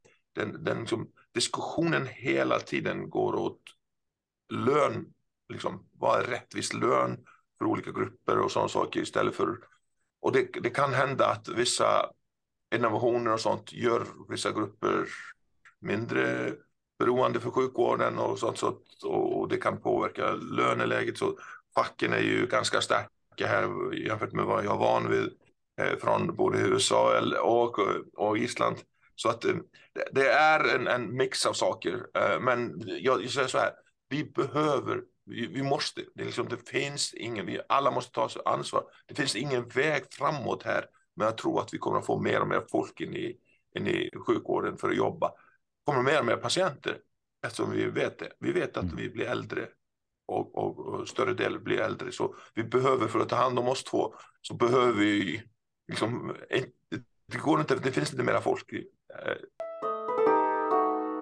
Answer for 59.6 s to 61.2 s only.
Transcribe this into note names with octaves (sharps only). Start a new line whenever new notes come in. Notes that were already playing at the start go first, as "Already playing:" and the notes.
Already playing: E5
A3 D#5
B4
A4
D#4 G4
A3 F#4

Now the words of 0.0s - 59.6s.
den, den liksom, diskussionen hela tiden går åt lön, liksom, vad är rättvis lön för olika grupper och sådana saker istället för, och det, det kan hända att vissa innovationer och sånt gör vissa grupper mindre beroende för sjukvården och sånt så, och det kan påverka löneläget. Så facken är ju ganska starka här jämfört med vad jag är van vid eh, från både USA och, och Island. Så att eh, det är en, en mix av saker. Eh, men jag, jag säger så här, vi behöver, vi, vi måste, det, liksom, det finns ingen, vi alla måste ta ansvar. Det finns ingen väg framåt här, men jag tror att vi kommer att få mer och mer folk in i, in i sjukvården för att jobba. Kommer mer och mer patienter eftersom vi vet det. Vi vet att mm. vi blir äldre och, och, och, större del blir äldre. Så vi behöver, för att ta hand om oss två, så behöver vi liksom, det, går inte, det finns inte mera folk. Eh,